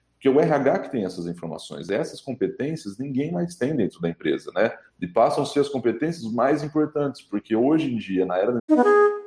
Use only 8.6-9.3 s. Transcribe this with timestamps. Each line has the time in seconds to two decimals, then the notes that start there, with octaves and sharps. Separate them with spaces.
8.69 D#4
8.77 B3
8.84 G#4